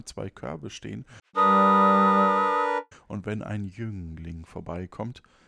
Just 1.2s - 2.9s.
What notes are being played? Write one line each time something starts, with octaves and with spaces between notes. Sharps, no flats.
G3 D4 A#4 B4 D#6